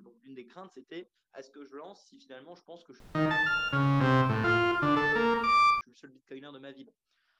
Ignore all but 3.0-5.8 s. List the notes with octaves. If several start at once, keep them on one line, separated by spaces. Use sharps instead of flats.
D#3
A5
F6
C#3
C3
A2
F4
D3
A4
A#3
D6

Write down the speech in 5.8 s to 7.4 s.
suis le seul Bitcoiner de ma ville? euh,